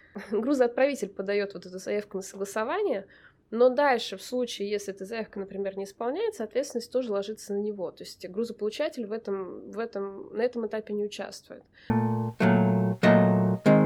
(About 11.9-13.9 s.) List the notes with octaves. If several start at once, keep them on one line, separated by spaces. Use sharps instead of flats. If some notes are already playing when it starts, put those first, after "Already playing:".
Already playing: A#2 A3
A#2 F#3 A3
A#2 F#3 A3 D#5
D#3 G#3 C4